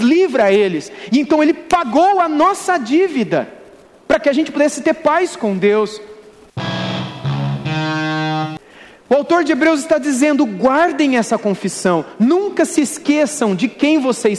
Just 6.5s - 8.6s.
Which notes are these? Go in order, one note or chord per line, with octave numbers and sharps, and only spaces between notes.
B1 E4
C#2
D#3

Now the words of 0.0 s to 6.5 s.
livra eles. E então ele pagou a nossa dívida, para que a gente pudesse ter paz com Deus.